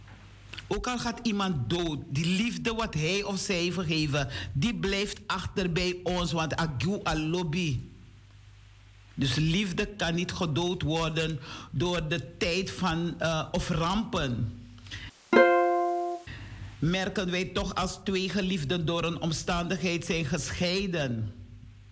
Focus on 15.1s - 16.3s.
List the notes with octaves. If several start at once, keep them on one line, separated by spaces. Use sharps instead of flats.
F4 C5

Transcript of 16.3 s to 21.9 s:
Merken wij toch als twee geliefden door een omstandigheid zijn gescheiden.